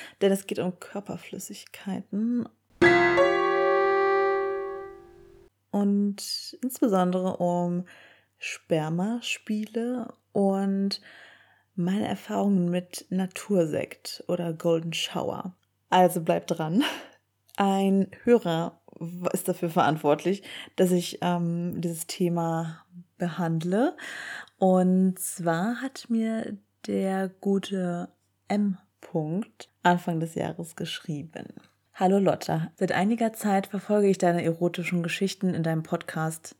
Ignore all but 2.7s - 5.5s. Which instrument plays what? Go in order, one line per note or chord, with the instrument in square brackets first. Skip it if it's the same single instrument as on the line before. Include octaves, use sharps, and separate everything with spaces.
[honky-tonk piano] C2 G#6 B6 [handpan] F4
[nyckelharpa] G4 [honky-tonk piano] C#5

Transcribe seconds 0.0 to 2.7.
denn es geht um Körperflüssigkeiten